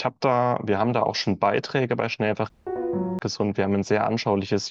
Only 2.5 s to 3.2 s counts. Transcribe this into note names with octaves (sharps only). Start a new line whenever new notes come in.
F#4
B3 F4
F#3